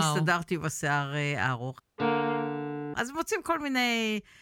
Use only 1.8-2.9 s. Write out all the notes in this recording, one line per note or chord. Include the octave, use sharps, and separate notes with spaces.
D3 A#3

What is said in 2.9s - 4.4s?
אז מוצאים כל מיני,